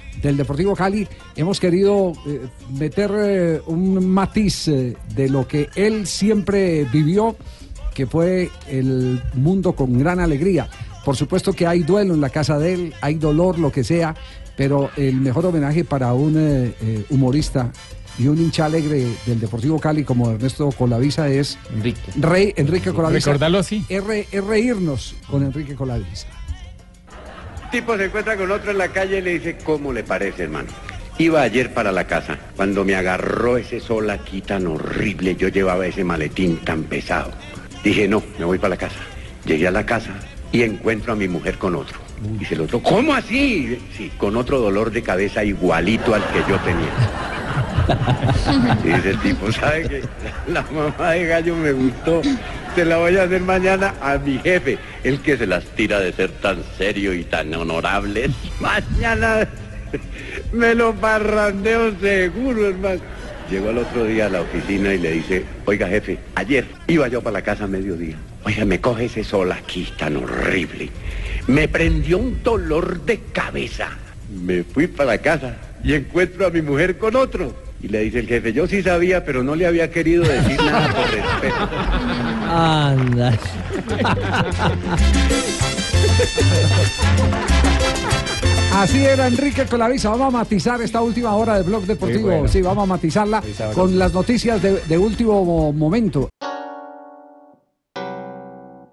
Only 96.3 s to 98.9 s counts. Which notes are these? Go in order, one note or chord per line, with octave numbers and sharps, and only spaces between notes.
C#4 D4 F#4 A#4 C#5
C2 F#3 G4 B4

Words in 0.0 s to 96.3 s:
del Deportivo Cali, hemos querido eh, meter un matiz de lo que él siempre vivió que fue el mundo con gran alegría. Por supuesto que hay duelo en la casa de él, hay dolor, lo que sea, pero el mejor homenaje para un humorista y un hincha alegre del Deportivo Cali como Ernesto Colavisa es Enrique. Rey Enrique Colavisa. Recordarlo así. Es, re- es reírnos con Enrique Colavisa. tipo se encuentra con otro en la calle y le dice, ¿cómo le parece, hermano? Iba ayer para la casa, cuando me agarró ese sol aquí tan horrible, yo llevaba ese maletín tan pesado. Dije, no, me voy para la casa. Llegué a la casa y encuentro a mi mujer con otro. Dice el otro, ¿cómo así? Sí, con otro dolor de cabeza igualito al que yo tenía. El tipo, ¿sabe qué? La mamá de gallo me gustó. Se la voy a hacer mañana a mi jefe, el que se las tira de ser tan serio y tan honorable. Mañana me lo parrandeo seguro, hermano. Llegó al otro día a la oficina y le dice, oiga jefe, ayer iba yo para la casa a mediodía. Oiga, me coge ese sol aquí tan horrible. Me prendió un dolor de cabeza. Me fui para la casa y encuentro a mi mujer con otro. Y le dice el jefe, yo sí sabía, pero no le había querido decir nada por respeto. Anda. Así era Enrique Colavisa. Vamos a matizar esta última hora del blog deportivo. Sí, bueno. Sí, vamos a matizarla con las noticias de, de último mo- momento.